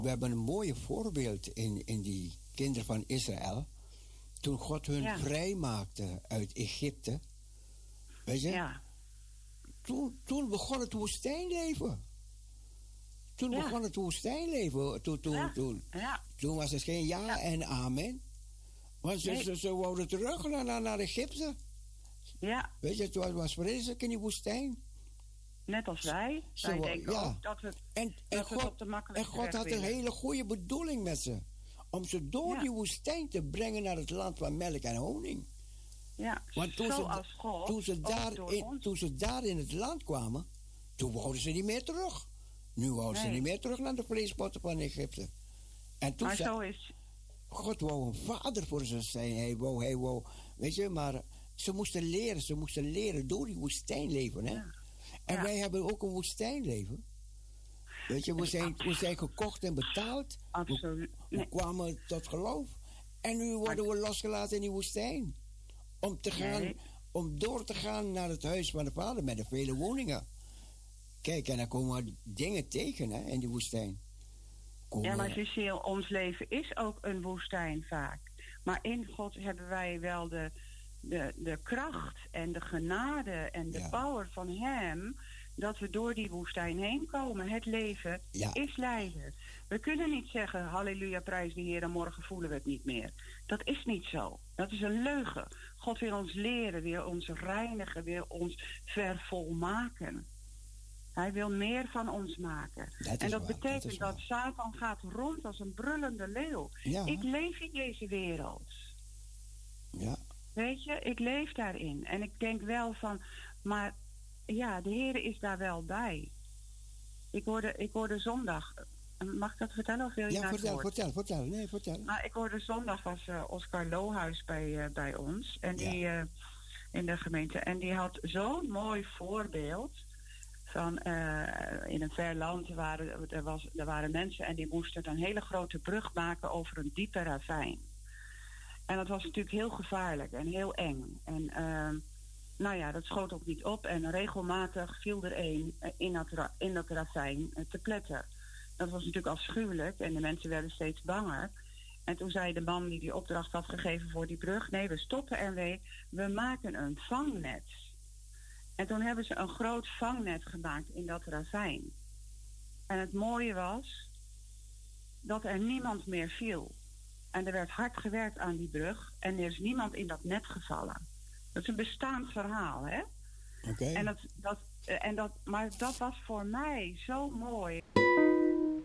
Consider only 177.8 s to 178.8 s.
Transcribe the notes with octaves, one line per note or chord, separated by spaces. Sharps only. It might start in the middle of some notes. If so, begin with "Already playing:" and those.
F4 B4
D#4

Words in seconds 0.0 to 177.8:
We hebben een mooie voorbeeld in, in die kinderen van Israël. Toen God hun Ja. vrijmaakte uit Egypte. Weet je? Ja. Toen, toen begon het woestijnleven. Toen Ja. begon het woestijnleven. Toen, toen, Ja. toen, Ja. toen was het geen ja, en amen. Want ze, Nee. ze, ze wouden terug naar, naar, Egypte. Ja, Weet je, het was vreselijk in die woestijn. net als wij. Ze wij denken ja. ook dat we, En, en, dat het God, op de makkelijke en God had een hele goede bedoeling met ze. Om ze door die woestijn te brengen naar het land van melk en honing. Ja, Want toen ze, God toen, ze daar in, toen ze daar in het land kwamen, toen wouden ze niet meer terug. Nu wouden ze Nee. niet meer terug naar de vleespotten van Egypte. En toen Maar zei- zo is... God wou een vader voor ze zijn. Hij wou, hij wou, weet je, maar ze moesten leren, ze moesten leren door die woestijn leven, hè. En wij hebben ook een woestijnleven. Weet je, we zijn, we zijn gekocht en betaald. Absoluut. We, we kwamen tot geloof. En nu worden we losgelaten in die woestijn. Om, te gaan, Nee. om door te gaan naar het huis van de vader met de vele woningen. Kijk, en dan komen we dingen tegen hè, in die woestijn. Komen Ja, maar Cecile, ons leven is ook een woestijn vaak. Maar in God hebben wij wel de, de, de kracht en de genade en de power van Hem... dat we door die woestijn heen komen. Het leven Ja. is lijden. We kunnen niet zeggen, halleluja, prijs de Heer... en morgen voelen we het niet meer. Dat is niet zo. Dat is een leugen. God wil ons leren, wil ons reinigen, wil ons vervolmaken. Hij wil meer van ons maken. Dat en dat waar, dat betekent is dat, Satan gaat rond als een brullende leeuw. Ja. Ik leef in deze wereld. Ja. Weet je, ik leef daarin. En ik denk wel van, maar ja, de Heer is daar wel bij. Ik hoorde, ik hoorde zondag. Mag ik dat vertellen of wil je Ja, naar het vertel, woord? vertel, vertel. Nee, vertel. Nou, ik hoorde zondag was eh, Oscar Lohuis bij, eh, bij ons. En die eh, in de gemeente. En die had zo'n mooi voorbeeld. Eh, in een ver land waren er, was, er waren mensen en die moesten een hele grote brug maken over een diepe ravijn. En dat was natuurlijk heel gevaarlijk en heel eng. En eh, nou ja, dat schoot ook niet op. En regelmatig viel er een eh, in dat, in dat ravijn eh, te pletten. Dat was natuurlijk afschuwelijk en de mensen werden steeds banger. En toen zei de man die die opdracht had gegeven voor die brug... nee, we stoppen ermee, we maken een vangnet. En toen hebben ze een groot vangnet gemaakt in dat ravijn. En het mooie was dat er niemand meer viel. En er werd hard gewerkt aan die brug en er is niemand in dat net gevallen. Dat is een bestaand verhaal, hè? Oké. En dat, dat, eh, en dat, maar dat was voor mij zo mooi.